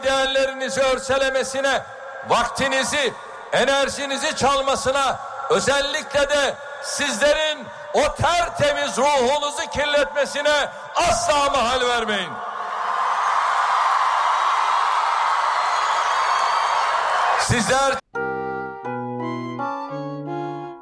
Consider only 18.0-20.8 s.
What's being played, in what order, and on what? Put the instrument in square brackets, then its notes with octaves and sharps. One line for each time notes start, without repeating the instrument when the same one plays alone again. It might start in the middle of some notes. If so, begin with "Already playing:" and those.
[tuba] C2 [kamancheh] G4 [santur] A#4
[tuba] B2 [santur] B4 G#5
[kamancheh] E4 C6 [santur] B5
[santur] C#4 [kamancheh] A5 D6
[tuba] D3 [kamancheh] C#5
[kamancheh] F4 G#5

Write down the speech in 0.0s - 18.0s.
değerlerinizi örselemesine, vaktinizi, enerjinizi çalmasına, özellikle de sizlerin o tertemiz ruhunuzu kirletmesine asla mahal vermeyin. Sizler